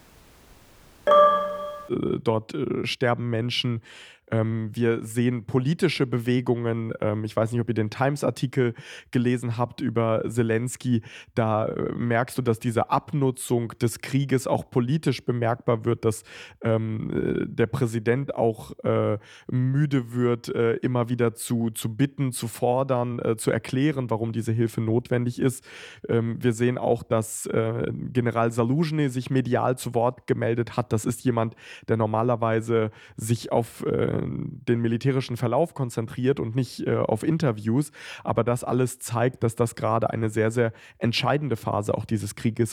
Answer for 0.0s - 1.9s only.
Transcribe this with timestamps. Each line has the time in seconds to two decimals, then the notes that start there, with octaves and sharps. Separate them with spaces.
1.07 D5 D6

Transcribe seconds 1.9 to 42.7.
Äh, dort äh, sterben Menschen. Ähm, wir sehen politische Bewegungen. Ähm, ich weiß nicht, ob ihr den Times-Artikel gelesen habt über Zelensky. Da äh, merkst du, dass diese Abnutzung des Krieges auch politisch bemerkbar wird, dass ähm, äh, der Präsident auch äh, müde wird, äh, immer wieder zu, zu bitten, zu fordern, äh, zu erklären, warum diese Hilfe notwendig ist. Ähm, wir sehen auch, dass äh, General Saluzhny sich medial zu Wort gemeldet hat. Das ist jemand, der normalerweise sich auf den militärischen Verlauf konzentriert und nicht äh, auf Interviews. Aber das alles zeigt, dass das gerade eine sehr, sehr entscheidende Phase auch dieses Krieges